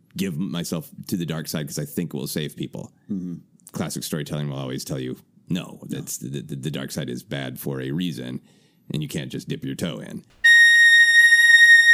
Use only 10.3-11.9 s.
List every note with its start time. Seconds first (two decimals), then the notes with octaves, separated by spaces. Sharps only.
10.44 A#6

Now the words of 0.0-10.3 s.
give myself to the dark side because I think it will save people. Mm-hmm. Classic storytelling will always tell you no, that's the, the, the dark side is bad for a reason and you can't just dip your toe in.